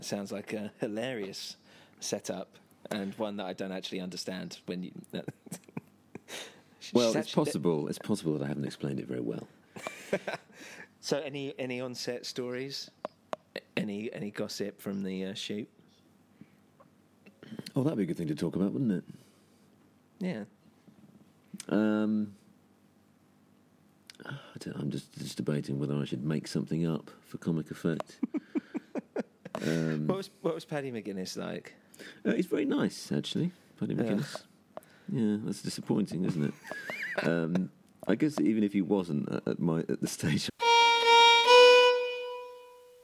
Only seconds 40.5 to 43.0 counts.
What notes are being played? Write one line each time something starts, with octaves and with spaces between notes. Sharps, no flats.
A#4
A#4
B4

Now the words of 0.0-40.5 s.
sounds like a hilarious setup and one that I don't actually understand. When you Well, it's actually- possible. It's possible that I haven't explained it very well. So, any any on-set stories? Any any gossip from the uh, shoot? Oh, that'd be a good thing to talk about, wouldn't it? Yeah. Um, I don't, I'm just just debating whether I should make something up for comic effect. um, What was what was Paddy McGuinness like? Uh, he's very nice, actually, Paddy Yeah. McGuinness. Yeah, that's disappointing, isn't it? um, I guess even if he wasn't at, at my at the stage